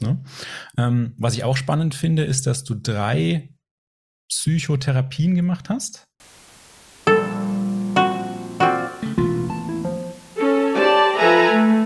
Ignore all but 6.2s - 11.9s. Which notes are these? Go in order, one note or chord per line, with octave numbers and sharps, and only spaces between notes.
A#1 G3 A4
C4 F#4
C4 F4 F#4 D5
C#3 A3
E1 A1 E3 B3 F4
D#2 A5
E4
F3
C#4 A4
G4 C5 D5 A5
F3 A4 B4 E5 G#5 A#5
A3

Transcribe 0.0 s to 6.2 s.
Ne? Ähm, was ich auch spannend finde, ist, dass du drei Psychotherapien gemacht hast.